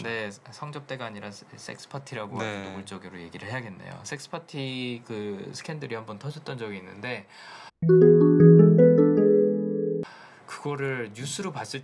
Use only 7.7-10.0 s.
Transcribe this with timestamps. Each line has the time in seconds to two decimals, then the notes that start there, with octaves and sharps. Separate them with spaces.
7.82 E3
7.89 F#4
8.01 B3 G#4
8.21 D4 F#4
8.40 E3 G#4
8.59 G#3 A4
8.78 B3 B4
8.98 D4 A4
9.17 G#3 G#4